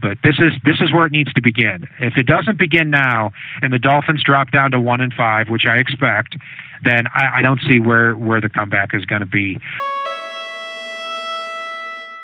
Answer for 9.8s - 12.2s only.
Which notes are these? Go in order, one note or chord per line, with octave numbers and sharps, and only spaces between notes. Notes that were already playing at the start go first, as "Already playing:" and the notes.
Already playing: C#5
E5